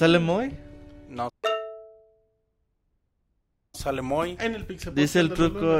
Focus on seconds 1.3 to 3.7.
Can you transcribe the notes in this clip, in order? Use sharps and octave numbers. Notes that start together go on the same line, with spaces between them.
A4 E5 E6 F7